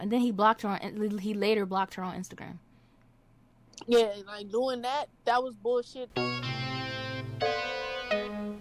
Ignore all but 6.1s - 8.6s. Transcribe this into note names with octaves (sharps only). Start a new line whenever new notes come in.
B2 C#5 C#6 F6
A2 C3 C4
A4 B4 C5 D5 F5 F#5
G#3 D#5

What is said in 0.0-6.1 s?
And then he blocked her on. He later blocked her on Instagram. Yeah, like doing that, that was bullshit.